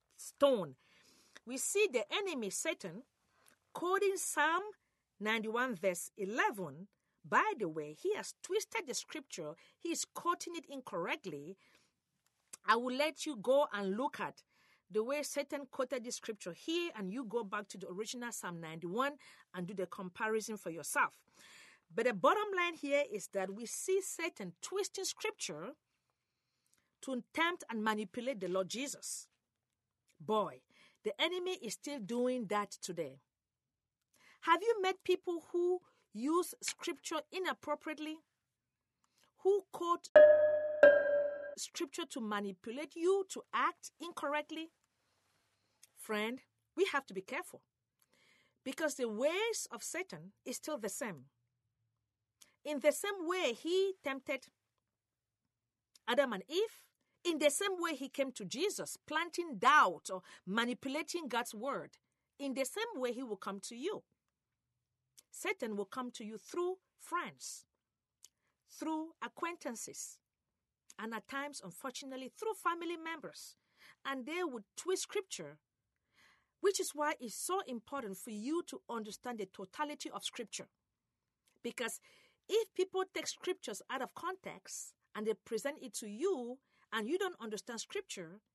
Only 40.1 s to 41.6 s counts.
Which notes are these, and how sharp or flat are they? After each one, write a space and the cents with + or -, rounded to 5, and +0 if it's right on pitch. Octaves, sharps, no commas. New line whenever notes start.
D5 +45
D5 -25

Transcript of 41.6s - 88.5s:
scripture to manipulate you to act incorrectly, friend, we have to be careful because the ways of Satan is still the same. In the same way he tempted Adam and Eve, in the same way he came to Jesus, planting doubt or manipulating God's word, in the same way he will come to you. Satan will come to you through friends, through acquaintances, and at times, unfortunately, through family members. And they would twist scripture, which is why it's so important for you to understand the totality of scripture. Because if people take scriptures out of context and they present it to you and you don't understand scripture,